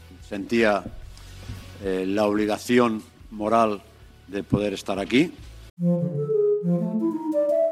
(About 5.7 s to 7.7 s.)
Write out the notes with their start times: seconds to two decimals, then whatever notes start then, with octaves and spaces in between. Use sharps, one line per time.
5.79 F3
6.00 D3
6.16 A4
6.32 G#4
6.62 F3
6.80 A3
7.00 E4
7.12 D#4
7.33 D5
7.50 E5